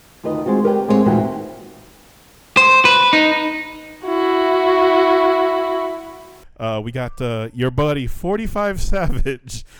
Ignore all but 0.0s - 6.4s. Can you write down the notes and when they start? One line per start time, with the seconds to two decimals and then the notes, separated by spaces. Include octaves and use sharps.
0.24 D2 D#3 F4 B4 D#5
0.46 G#3 C4 F4 F#4
0.64 G4 A#4 B4 D5 F5 G5
0.88 A2 G#3 C4 G#4 C#5 F#5
1.05 D#2 A#2 E3 F#4 F#5 G5
2.57 C5
2.85 B4
3.13 D#4
4.06 E4 F#4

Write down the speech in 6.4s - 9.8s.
Uh, we got uh, your buddy Forty Five Savage.